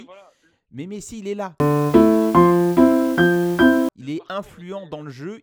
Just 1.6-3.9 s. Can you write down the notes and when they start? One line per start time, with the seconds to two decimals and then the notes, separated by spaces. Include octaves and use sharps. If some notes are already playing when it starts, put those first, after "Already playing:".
Already playing: D3
1.94 A3 E4
2.35 F3 C6
2.77 C4 E4
3.17 F3 G6
3.59 C4 E4 G6